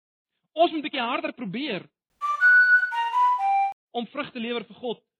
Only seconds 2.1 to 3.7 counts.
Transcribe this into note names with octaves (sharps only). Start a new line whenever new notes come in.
D6
F#6
A#5
B5
G5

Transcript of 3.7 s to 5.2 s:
om vrug te lewer vir God